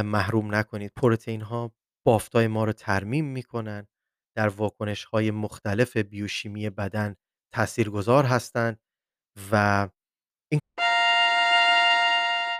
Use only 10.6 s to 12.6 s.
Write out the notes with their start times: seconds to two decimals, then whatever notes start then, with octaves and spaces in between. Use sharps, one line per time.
10.79 F5 A#5